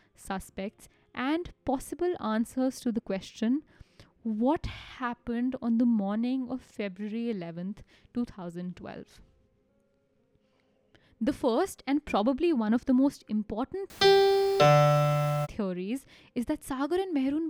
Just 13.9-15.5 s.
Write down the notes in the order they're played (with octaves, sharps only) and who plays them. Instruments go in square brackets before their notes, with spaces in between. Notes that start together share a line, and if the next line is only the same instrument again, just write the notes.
[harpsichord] G4
D3